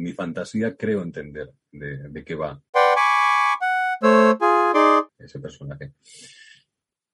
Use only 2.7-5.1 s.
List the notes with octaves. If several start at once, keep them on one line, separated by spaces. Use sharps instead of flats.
B4 D5 F#5 G5 C6
G#5 B5 C#6 D6
F#5
A3 C5 C#5 E6
F4 G#4 G#5
D#4 G#4 D5 C6 D6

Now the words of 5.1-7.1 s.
ese personaje.